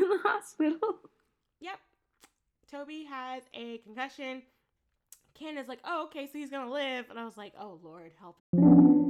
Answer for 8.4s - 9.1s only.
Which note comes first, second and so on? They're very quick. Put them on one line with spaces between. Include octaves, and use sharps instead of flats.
F3 C#4 D4 B3